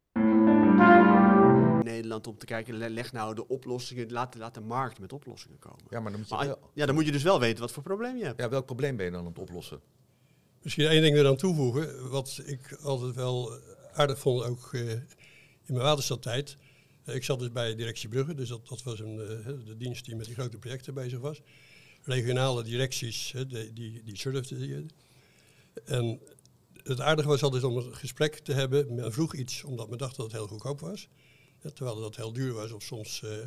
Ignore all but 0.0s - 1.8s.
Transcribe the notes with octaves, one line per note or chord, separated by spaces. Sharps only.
A2
A2
D4
G3
A2 F4
G3
G3 G4
A2
C3
E3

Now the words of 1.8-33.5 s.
Nederland om te kijken, leg nou de oplossingen, laat, laat de markt met oplossingen komen. Ja, maar dan moet je Maar, wel, ja, dan moet je dus wel weten wat voor probleem je hebt. ja, welk probleem ben je dan aan het oplossen? Misschien één ding eraan toevoegen, wat ik altijd wel aardig vond, ook eh, in mijn waterstadtijd. Eh, ik zat dus bij directie Brugge, dus dat, dat was een, eh, de dienst die met die grote projecten bezig was. Regionale directies, hè, die, die, die surfden. En het aardige was altijd om een gesprek te hebben. Men vroeg iets omdat men dacht dat het heel goedkoop was. Terwijl dat heel duur was of soms eh,